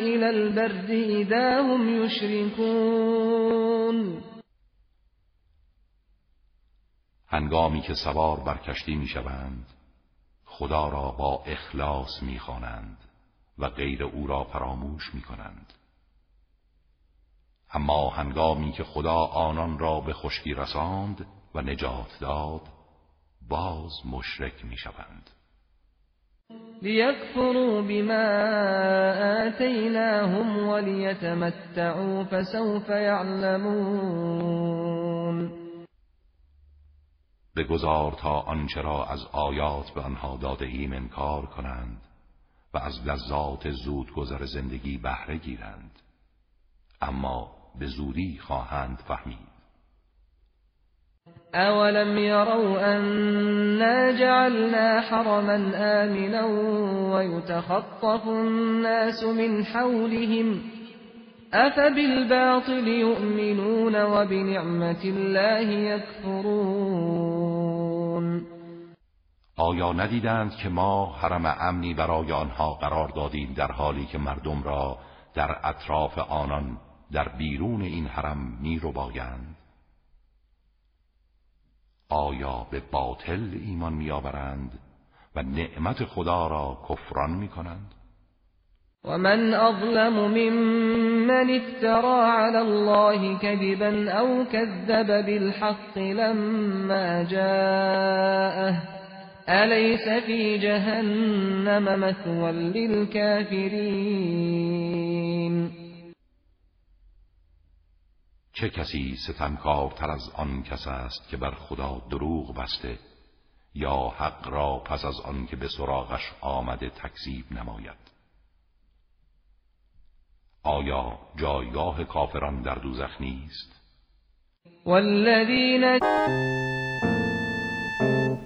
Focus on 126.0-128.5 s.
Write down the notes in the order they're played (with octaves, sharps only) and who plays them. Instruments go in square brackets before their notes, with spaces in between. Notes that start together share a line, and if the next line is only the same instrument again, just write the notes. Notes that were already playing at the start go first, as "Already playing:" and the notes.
[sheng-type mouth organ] D#4 G#4 [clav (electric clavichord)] F#4 C5
[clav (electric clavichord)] C3 [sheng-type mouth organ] A5
[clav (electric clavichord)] F2 A2 A#3
C3 G#3 A3